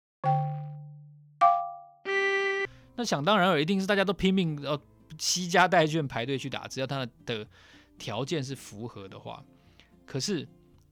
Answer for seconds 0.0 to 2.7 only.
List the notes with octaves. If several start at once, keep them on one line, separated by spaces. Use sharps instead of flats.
D3 G5
F5 G5 D6
G4 B6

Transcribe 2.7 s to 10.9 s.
那想当然尔一定是大家都拼命要携家带眷排队去打，只要它的条件是符合的话。可是